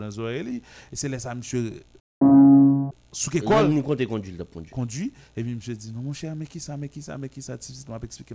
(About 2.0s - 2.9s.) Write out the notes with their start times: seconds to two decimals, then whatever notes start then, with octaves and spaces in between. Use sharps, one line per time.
2.21 C#3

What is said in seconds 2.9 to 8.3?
sous Même école nous compter conduire le conduire. conduit. Et puis monsieur dit non mon cher mais qui ça mais qui ça mais qui ça tu m'a expliqué.